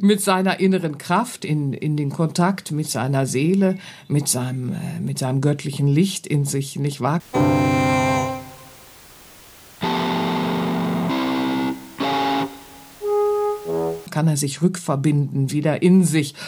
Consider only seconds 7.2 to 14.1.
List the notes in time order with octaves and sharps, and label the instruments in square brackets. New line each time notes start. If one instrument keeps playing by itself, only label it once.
[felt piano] D2 G2 C3 [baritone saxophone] C4
[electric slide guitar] F3 A3 B3 G4 A5
C4 E4
C#4 G4 A4 C#5 F5 G#5
[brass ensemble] G#4
E2